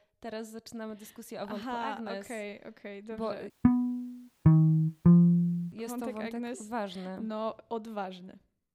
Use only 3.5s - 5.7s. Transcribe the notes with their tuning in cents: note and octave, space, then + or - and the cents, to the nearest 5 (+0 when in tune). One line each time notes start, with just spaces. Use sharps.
B3 +0
D#3 +30
F3 -20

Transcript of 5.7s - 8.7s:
Bo jest wątek to wątek Agnes, ważny. No, odważny.